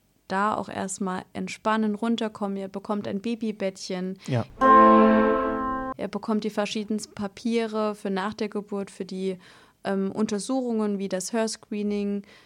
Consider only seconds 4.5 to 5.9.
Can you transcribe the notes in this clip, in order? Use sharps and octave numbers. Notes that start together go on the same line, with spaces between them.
A3 C4 C#4 E4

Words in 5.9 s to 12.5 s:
ihr bekommt die verschiedensten Papiere für nach der Geburt, für die ähm, Untersuchungen wie das Hörscreening,